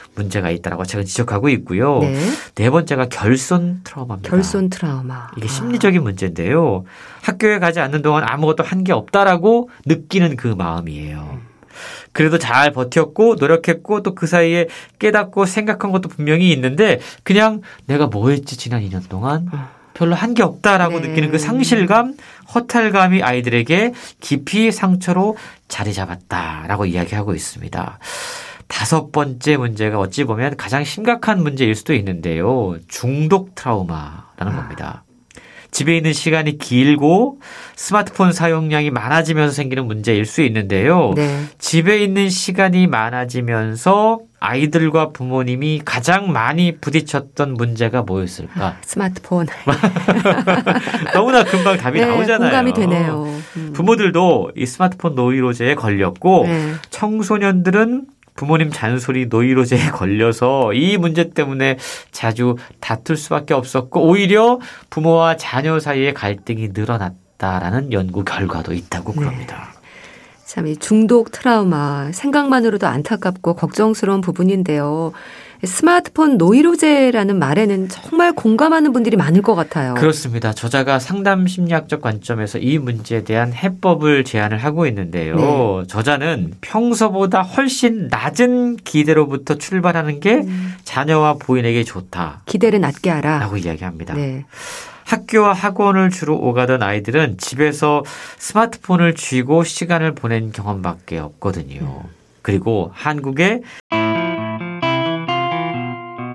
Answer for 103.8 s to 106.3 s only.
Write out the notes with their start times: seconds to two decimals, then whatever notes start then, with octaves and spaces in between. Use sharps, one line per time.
103.92 A2 E4
104.15 F3
104.38 A2
104.61 F3
104.82 C3 E4
105.06 E3
105.28 C3 F4
105.51 E3
105.74 B2
106.18 B2